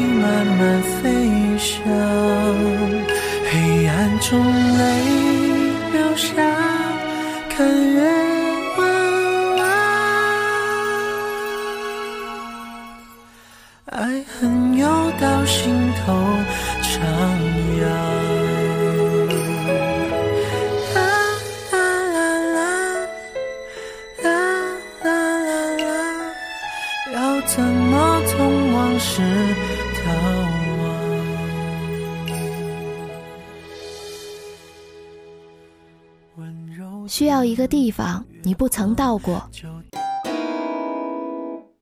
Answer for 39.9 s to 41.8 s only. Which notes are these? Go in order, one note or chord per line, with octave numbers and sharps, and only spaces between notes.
C#3 G5
G#3 A#3 B3 C#4 D#4 E4